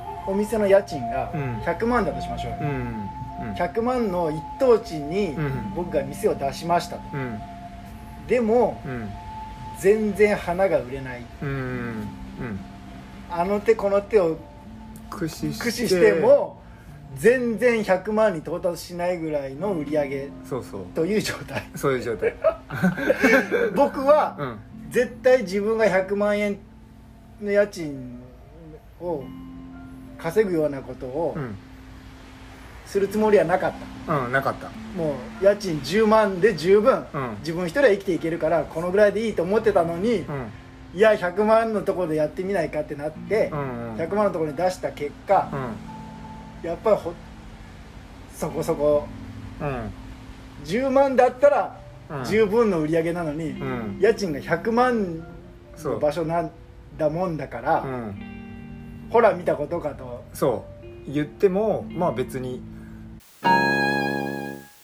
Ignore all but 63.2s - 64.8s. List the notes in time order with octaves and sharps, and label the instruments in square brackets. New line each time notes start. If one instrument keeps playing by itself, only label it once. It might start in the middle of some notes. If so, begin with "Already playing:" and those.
[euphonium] C#2 [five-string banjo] F#3 A#5 [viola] G#5